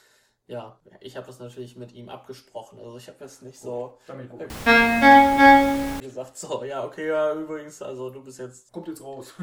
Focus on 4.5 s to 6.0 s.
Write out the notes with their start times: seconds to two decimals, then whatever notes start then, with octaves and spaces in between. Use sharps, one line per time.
4.66 A#3
5.02 C#4
5.38 C#4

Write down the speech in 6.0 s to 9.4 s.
gesagt, so, ja, okay, ja, übrigens, also du bist jetzt Kommt jetzt raus.